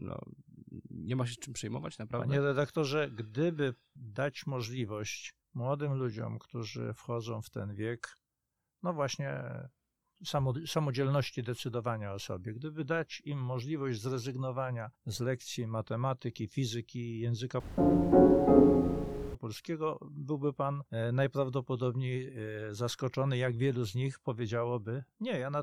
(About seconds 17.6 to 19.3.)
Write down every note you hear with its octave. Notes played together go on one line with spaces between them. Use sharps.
F#2 D3 F3
D2 C#3 F#3 C#4 F#4
F2 D3 F3 A3 C#4 G#4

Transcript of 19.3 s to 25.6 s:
polskiego, byłby pan e, najprawdopodobniej e, zaskoczony, jak wielu z nich powiedziałoby: Nie, ja na